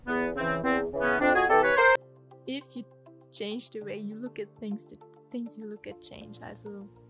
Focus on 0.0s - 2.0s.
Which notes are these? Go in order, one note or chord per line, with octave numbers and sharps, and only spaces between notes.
E2 B3
C#3 E3 C4
E2 C4
C#3 E3
B3 C#4
F2 C4 D4
F#4 G#4
C3 E3 G4 A4
B4 C#5
A#4 C5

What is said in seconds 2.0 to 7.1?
If you change the way you look at things, the things you look at change. Also,